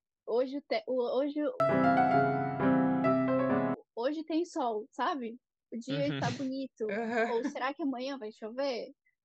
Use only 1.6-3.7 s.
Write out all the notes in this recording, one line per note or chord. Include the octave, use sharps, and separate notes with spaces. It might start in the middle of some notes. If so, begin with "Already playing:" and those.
Already playing: C#3 E5
E3 G3 C4
F5
F#5
C#3 F5
E3 G3 C4
C3 E5
C5
C#5
E3 G#3 B3 D5